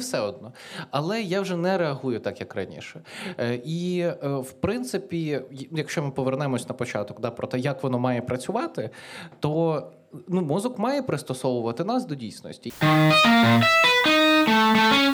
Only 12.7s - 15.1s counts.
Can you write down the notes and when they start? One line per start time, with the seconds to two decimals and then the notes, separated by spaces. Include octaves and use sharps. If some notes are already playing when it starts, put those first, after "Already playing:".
12.82 D#3
13.10 D#5
13.24 A#3
13.43 A#2
13.63 E5
13.84 B4
14.05 D#4
14.47 A3
14.75 A3
14.91 C#4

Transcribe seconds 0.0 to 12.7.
все одно, але я вже не реагую так, як раніше. Е, І е, в принципі, якщо ми повернемось на початок, да, про те, як воно має працювати, то. Ну, мозок має пристосовувати нас до дійсності.